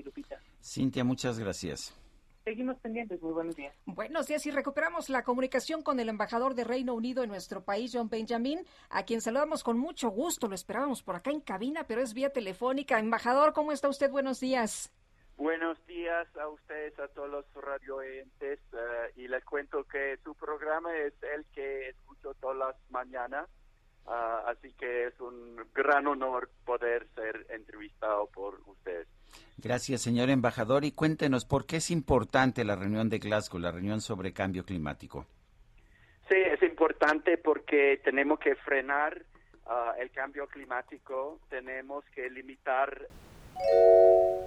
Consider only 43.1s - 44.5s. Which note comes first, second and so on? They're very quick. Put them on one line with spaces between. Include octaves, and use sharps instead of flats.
F#5 C#5 E5 A#4 F#4